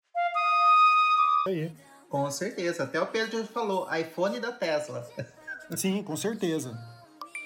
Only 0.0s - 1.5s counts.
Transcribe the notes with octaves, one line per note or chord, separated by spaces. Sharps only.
F5
D#6
D6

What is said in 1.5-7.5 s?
aí. Com certeza. Até o Pedro falou, iPhone da Tesla. Sim, com certeza.